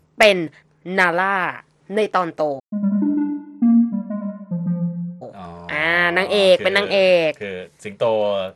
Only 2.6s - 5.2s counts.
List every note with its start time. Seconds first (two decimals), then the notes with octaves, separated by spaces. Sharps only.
2.72 G#3
2.83 G3
2.92 G#3
3.02 D4
3.17 D4
3.62 A#3
3.92 G3
4.10 G#3
4.21 G3
4.51 F3
4.66 F3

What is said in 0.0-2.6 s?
เป็นนาร่าในตอนโต